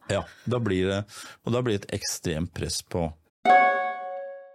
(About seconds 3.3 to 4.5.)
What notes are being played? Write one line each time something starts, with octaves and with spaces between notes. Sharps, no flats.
C#5 F#5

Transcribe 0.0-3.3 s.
Ja, da blir det, og da blir det et ekstremt press på